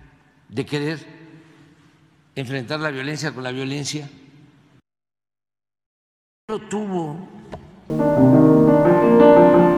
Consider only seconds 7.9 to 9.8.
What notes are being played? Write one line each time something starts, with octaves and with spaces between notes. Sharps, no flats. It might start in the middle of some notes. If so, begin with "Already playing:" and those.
Already playing: D#3 A#3
D4
C3
D#3
A#3
D4
F3
A#3
D4
F3
F3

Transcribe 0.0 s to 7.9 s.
de querer enfrentar la violencia con la violencia lo tuvo